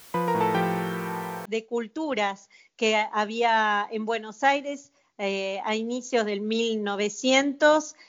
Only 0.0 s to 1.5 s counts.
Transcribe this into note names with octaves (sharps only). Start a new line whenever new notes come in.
F3 B4 B5
A#4 A#5
A2
A4 A5
F3 G4 G5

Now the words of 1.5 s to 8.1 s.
de culturas que había en Buenos Aires eh, a inicios del 1900,